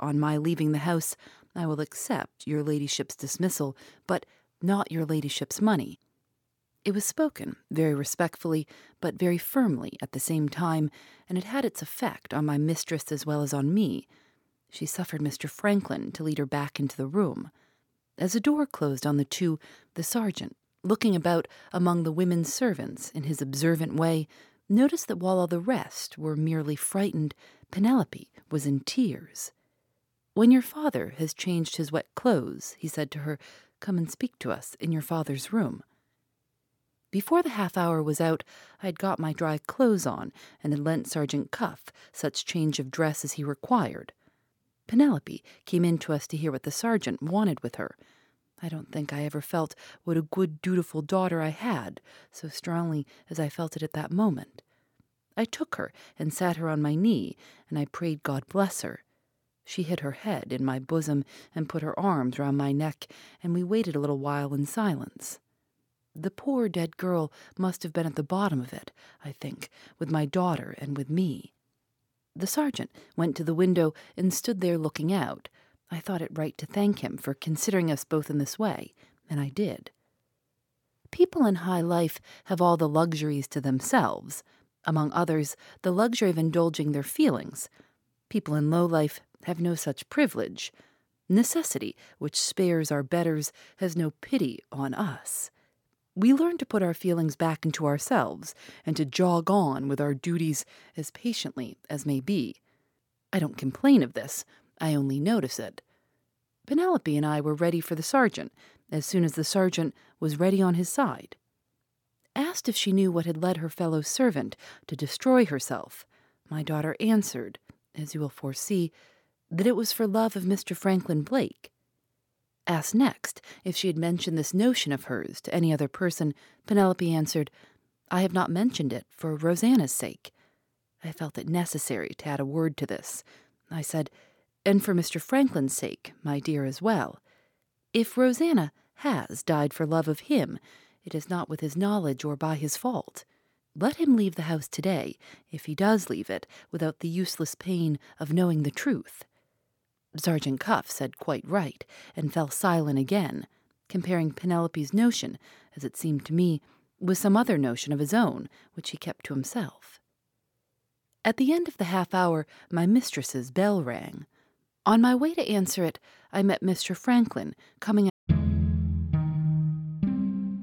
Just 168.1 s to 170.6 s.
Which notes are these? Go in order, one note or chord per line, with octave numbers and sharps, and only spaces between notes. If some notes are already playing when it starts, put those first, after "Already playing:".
E2 D3 E3 G#3
D#3
G3 C4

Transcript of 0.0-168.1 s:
on my leaving the house, I will accept your ladyship's dismissal, but not your ladyship's money. It was spoken very respectfully, but very firmly at the same time, and it had its effect on my mistress as well as on me. She suffered Mr. Franklin to lead her back into the room. As the door closed on the two, the sergeant, looking about among the women servants in his observant way, noticed that while all the rest were merely frightened, Penelope was in tears. When your father has changed his wet clothes, he said to her, come and speak to us in your father's room. Before the half hour was out, I had got my dry clothes on and had lent Sergeant Cuff such change of dress as he required. Penelope came in to us to hear what the sergeant wanted with her. I don't think I ever felt what a good, dutiful daughter I had so strongly as I felt it at that moment. I took her and sat her on my knee, and I prayed God bless her. She hid her head in my bosom and put her arms round my neck, and we waited a little while in silence. The poor dead girl must have been at the bottom of it, I think, with my daughter and with me. The sergeant went to the window and stood there looking out, I thought it right to thank him for considering us both in this way, and I did. People in high life have all the luxuries to themselves, among others, the luxury of indulging their feelings. People in low life have no such privilege. Necessity, which spares our betters, has no pity on us. We learn to put our feelings back into ourselves and to jog on with our duties as patiently as may be. I don't complain of this, I only notice it. Penelope and I were ready for the sergeant as soon as the sergeant was ready on his side. Asked if she knew what had led her fellow servant to destroy herself, my daughter answered, as you will foresee, that it was for love of Mr. Franklin Blake. Asked next if she had mentioned this notion of hers to any other person, Penelope answered, I have not mentioned it for Rosanna's sake. I felt it necessary to add a word to this. I said, and for Mr. Franklin's sake, my dear, as well. If Rosanna has died for love of him, it is not with his knowledge or by his fault. Let him leave the house today, if he does leave it, without the useless pain of knowing the truth. Sergeant Cuff said quite right, and fell silent again, comparing Penelope's notion, as it seemed to me, with some other notion of his own, which he kept to himself. At the end of the half hour, my mistress's bell rang. On my way to answer it, I met Mr. Franklin coming